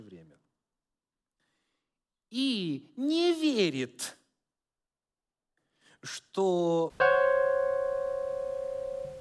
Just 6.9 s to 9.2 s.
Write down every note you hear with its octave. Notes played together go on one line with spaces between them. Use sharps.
C5 C#5 F#5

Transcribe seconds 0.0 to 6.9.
время, и не верит, что